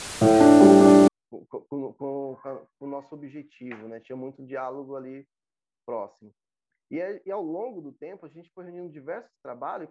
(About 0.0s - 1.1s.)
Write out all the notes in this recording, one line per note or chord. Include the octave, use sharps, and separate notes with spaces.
A2
D4
G3
D4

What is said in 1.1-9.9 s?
com, com, com, com, o nosso objetivo, né? tinha muito diálogo ali próximo. E, e ao longo do tempo, a gente foi reunindo diversos trabalhos